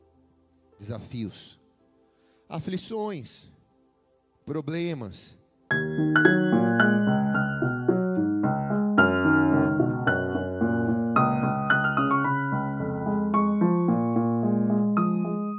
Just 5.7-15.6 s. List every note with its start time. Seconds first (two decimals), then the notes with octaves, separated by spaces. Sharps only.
5.71 D#2 G#6
5.98 D#3
6.16 F#6
6.25 F#3 G#6
6.52 A#2
6.80 G#3 F#6
7.07 C#2
7.34 C#2 F6
7.62 B2
7.88 F#3
8.17 G#2
8.43 C#2
8.70 G#3
8.98 F#2 F6
9.25 D#3
9.52 C#2
9.79 B2
10.07 F#2 F#6
10.35 F#2
10.61 A#2
10.88 A#2
11.16 C#2 D#6
11.43 C#2
11.70 C#2 F#6
11.84 F6
11.97 C#3 D#6
12.11 C#6
12.24 C#3 B5
12.52 C#2
12.80 F2
13.06 G#3
13.34 G#3 C#6
13.61 F3
13.88 A#2
14.16 A#2
14.43 G#3
14.70 G#3
14.97 F3 D#6
15.24 G#3